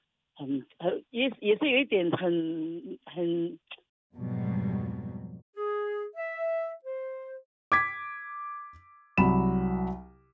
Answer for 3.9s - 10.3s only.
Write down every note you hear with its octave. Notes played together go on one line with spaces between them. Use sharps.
F2 G#2 B2 F#3 G3
G#4
E5
C5
D6 G#6 B6
C2 F#3 B5 E7